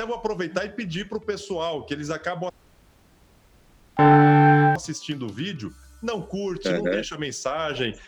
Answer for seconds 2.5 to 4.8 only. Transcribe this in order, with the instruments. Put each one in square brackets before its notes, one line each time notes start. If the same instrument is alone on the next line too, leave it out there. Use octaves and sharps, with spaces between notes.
[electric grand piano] D3 A4 [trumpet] G5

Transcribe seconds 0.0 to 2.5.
vou aproveitar e pedir pro pessoal que eles acabam